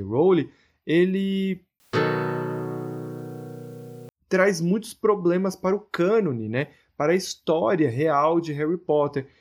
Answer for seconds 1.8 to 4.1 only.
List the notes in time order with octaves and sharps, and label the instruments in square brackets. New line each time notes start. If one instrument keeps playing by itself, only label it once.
[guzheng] B2 D#3 F#3 A4